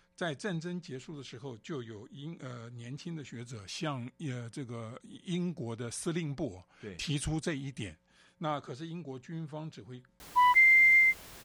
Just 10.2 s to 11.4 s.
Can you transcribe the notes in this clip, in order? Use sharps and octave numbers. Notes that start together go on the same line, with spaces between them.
B5
C7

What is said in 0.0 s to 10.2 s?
在战争结束的时候，就有英呃年轻的学者向呃这个英国的司令部提出这一点。那可是英国军方指挥